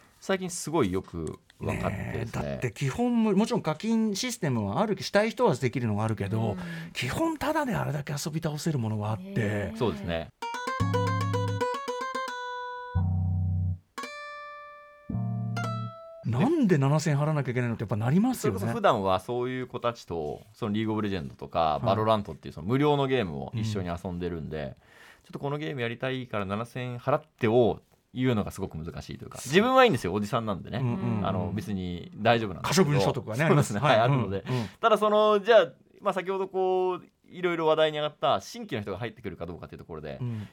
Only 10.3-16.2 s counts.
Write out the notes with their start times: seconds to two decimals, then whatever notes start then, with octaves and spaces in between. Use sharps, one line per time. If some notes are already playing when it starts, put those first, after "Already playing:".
10.42 A#4
10.54 B4
10.67 C5
10.80 G#2 F3 A#3 C#4 C#5
10.94 B4
11.07 C5
11.21 C#5
11.33 B4
11.48 B4
11.61 B4
11.74 C#5
11.88 B4
12.01 C5
12.15 C5
12.28 B4
12.95 F#2 D#3 F#3 A3
13.98 C#5
14.03 D5
15.10 A#2 F#3 A3
15.57 F5
15.64 E5